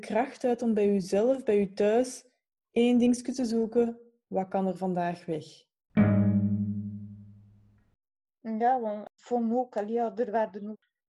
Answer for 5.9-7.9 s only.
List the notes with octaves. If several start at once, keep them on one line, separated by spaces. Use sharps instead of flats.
G#2 G3 G#3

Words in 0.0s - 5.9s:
kracht uit om bij jezelf, bij je thuis, één dingetje te zoeken. Wat kan er vandaag weg?